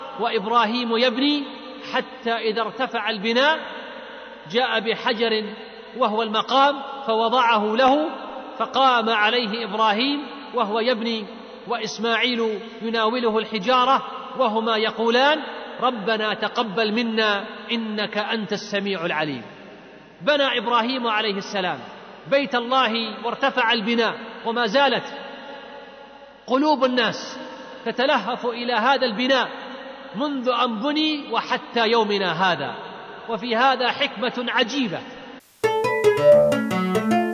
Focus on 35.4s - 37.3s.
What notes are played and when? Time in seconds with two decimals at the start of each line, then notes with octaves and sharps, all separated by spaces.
35.64 A4
35.84 B4
36.04 G#4
36.17 D3
36.32 D2
36.52 C#4
36.71 F#3
36.95 A3
37.11 F4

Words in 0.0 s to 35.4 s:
وإبراهيم يبني حتى إذا ارتفع البناء جاء بحجر وهو المقام فوضعه له فقام عليه إبراهيم وهو يبني وإسماعيل يناوله الحجارة وهما يقولان ربنا تقبل منا إنك أنت السميع العليم. بنى إبراهيم عليه السلام بيت الله وارتفع البناء وما زالت قلوب الناس تتلهف إلى هذا البناء منذ أن بني وحتى يومنا هذا. وفي هذا حكمة عجيبة.